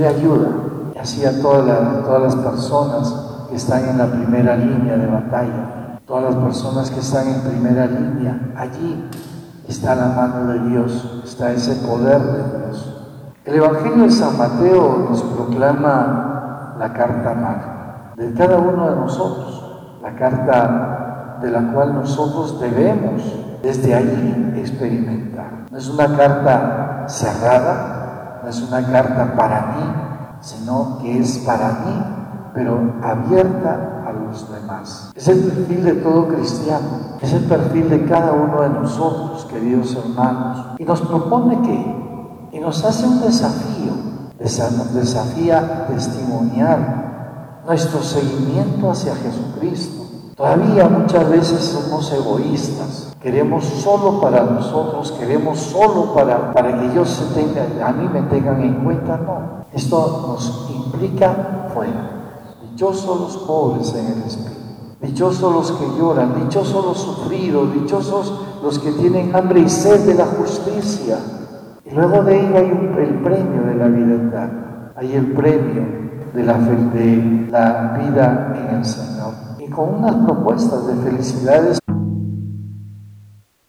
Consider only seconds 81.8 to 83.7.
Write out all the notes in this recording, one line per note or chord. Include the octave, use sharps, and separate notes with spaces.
G#2 E3